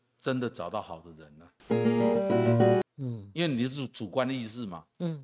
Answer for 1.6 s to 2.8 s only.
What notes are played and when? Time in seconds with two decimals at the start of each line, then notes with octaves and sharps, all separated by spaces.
1.70 A#2 G#4 A#4
1.85 A#3
2.00 G3
2.15 G3
2.30 A#2 E4 F#4
2.45 A#2
2.60 G3 F#4 G#4